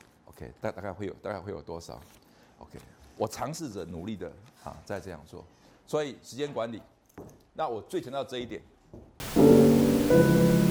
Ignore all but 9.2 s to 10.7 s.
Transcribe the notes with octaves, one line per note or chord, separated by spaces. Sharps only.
G2 D3 G3 A#3 C#4 A4
F2 C#3 E3 G#3 C4 B4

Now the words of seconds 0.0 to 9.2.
，OK？大大概会有大概会有多少？OK？我尝试着努力的啊，再这样做，所以时间管理，那我最强调这一点。